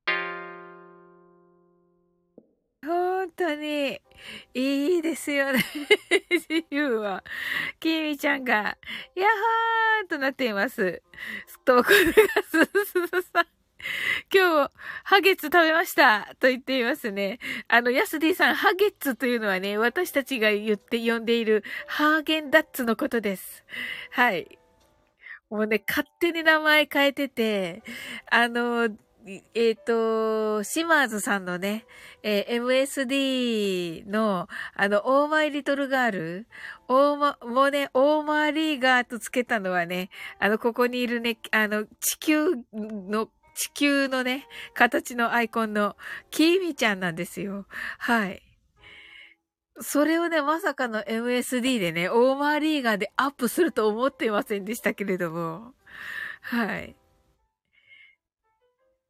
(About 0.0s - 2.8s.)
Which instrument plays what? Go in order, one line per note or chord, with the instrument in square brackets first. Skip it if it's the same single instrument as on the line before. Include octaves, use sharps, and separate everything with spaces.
[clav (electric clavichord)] F3 F4 G4 C#5 D#5 F5